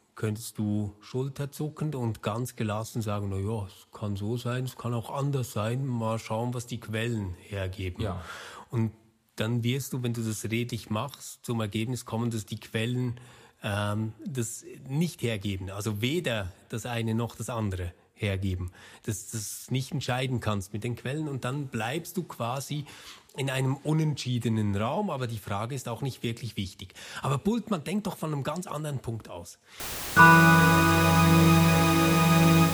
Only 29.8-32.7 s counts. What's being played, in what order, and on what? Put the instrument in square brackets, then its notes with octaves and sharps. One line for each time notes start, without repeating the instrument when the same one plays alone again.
[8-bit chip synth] F#2 E3 D#6 [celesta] B5 D6 F#6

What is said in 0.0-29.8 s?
könntest du schulterzuckend und ganz gelassen sagen, na ja, es kann so sein, es kann auch anders sein, mal schauen, was die Quellen hergeben. Ja. Und dann wirst du, wenn du das redlich machst, zum Ergebnis kommen, dass die Quellen ähm, das nicht hergeben. Also weder das eine noch das andere hergeben. Dass du das nicht entscheiden kannst mit den Quellen und dann bleibst du quasi in einem unentschiedenen Raum, aber die Frage ist auch nicht wirklich wichtig. Aber Bultmann denkt doch von einem ganz anderen Punkt aus.